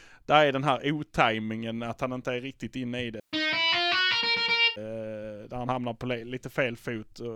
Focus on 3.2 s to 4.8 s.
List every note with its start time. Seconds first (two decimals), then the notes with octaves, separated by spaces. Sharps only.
3.34 D#4
3.53 E4
3.72 F4
3.92 F#4
4.11 A#4
4.24 A#4
4.37 A#4
4.49 A#4